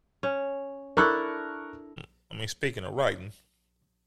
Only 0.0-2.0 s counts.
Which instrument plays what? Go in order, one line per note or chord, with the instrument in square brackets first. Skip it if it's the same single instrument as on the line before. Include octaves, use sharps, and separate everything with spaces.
[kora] C#4
[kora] D4 E4 A4 [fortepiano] A#4 C#6 F#6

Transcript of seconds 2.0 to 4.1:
I mean, speaking of writing,